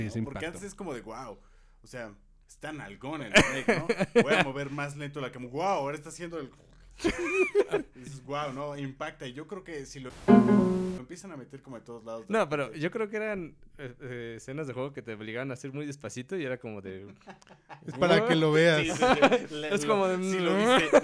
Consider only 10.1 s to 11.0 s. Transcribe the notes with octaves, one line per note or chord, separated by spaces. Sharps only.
B2 G#3 A#3
G#3
F#3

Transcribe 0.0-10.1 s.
¿no? ese Porque antes es como de wow, o sea, está nalgón el Snake, ¿no? Voy a mover más lento la cama, wow, ahora está haciendo el... Y dices, wow, no, impacta. Y yo creo que si lo